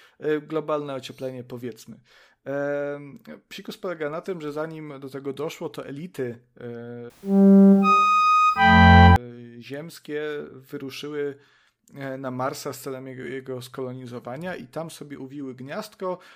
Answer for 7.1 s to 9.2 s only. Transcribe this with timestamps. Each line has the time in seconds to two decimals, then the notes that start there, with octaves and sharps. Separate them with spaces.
7.25 G3
7.83 D#6
8.58 F2 A3 G5 B5